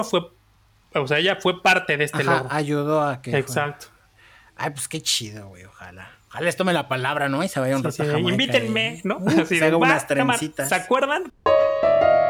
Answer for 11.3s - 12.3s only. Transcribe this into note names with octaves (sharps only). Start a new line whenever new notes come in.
C#5 D#5
D5 E5
D#5 F5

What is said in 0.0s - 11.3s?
fue, o sea, ella fue parte de este logro. Ayudó a que. Exacto. Ay, pues qué chido, güey, ojalá. Ojalá les tome la palabra, ¿no? Y se vaya un rato Invítenme, ¿no? Así de, unas trencitas. ¿Se acuerdan